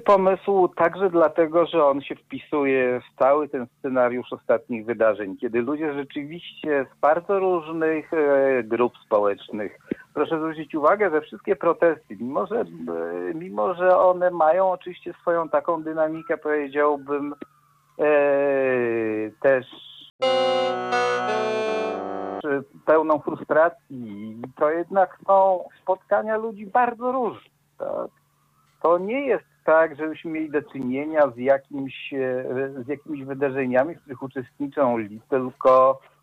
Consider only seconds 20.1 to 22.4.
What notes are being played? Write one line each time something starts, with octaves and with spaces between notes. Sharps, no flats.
B2 F#3 C4
B3
A3
G2 F#3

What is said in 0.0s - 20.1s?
pomysł także dlatego, że on się wpisuje w cały ten scenariusz ostatnich wydarzeń, kiedy ludzie rzeczywiście z bardzo różnych e, grup społecznych, proszę zwrócić uwagę, że wszystkie protesty, mimo że, e, mimo że one mają oczywiście swoją taką dynamikę, powiedziałbym, e, też